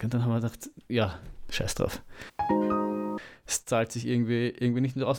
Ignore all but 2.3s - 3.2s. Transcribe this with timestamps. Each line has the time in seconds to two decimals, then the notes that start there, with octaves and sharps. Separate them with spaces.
2.39 G#5
2.49 G#3 D#4 F#4 C5 A#5
2.70 D#6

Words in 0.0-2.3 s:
Und dann haben wir gedacht, ja, scheiß drauf.